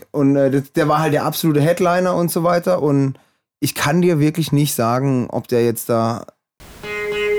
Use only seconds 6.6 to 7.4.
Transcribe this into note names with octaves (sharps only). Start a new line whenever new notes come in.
G#3
G#3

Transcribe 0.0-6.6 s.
Und, und äh, der war halt der absolute Headliner und so weiter. Und ich kann dir wirklich nicht sagen, ob der jetzt da,